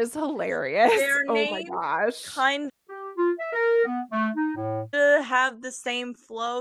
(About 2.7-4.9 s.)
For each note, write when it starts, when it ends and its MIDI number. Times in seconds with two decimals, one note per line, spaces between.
2.88 3.10 67
3.16 3.31 65
3.39 3.52 76
3.53 3.82 70
3.85 4.01 59
4.11 4.28 57
4.36 4.51 63
4.56 4.81 45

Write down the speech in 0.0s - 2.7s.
is hilarious Their oh my names gosh kind